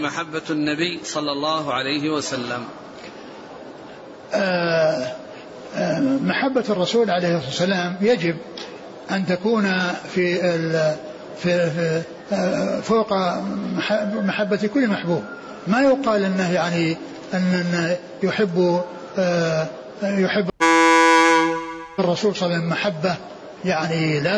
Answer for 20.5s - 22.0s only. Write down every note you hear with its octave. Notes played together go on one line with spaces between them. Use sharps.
E3